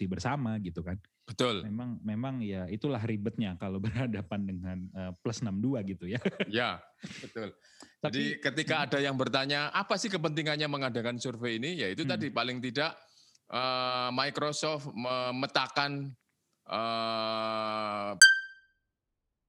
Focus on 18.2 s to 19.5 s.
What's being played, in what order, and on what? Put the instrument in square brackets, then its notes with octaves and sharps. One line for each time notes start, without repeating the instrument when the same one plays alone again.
[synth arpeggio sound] G6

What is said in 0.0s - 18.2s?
bersama gitu kan. Betul. Memang memang ya itulah ribetnya kalau berhadapan dengan uh, plus 62 gitu ya. Ya, betul. Tapi, Jadi ketika hmm. ada yang bertanya apa sih kepentingannya mengadakan survei ini ya itu hmm. tadi paling tidak uh, Microsoft memetakan uh,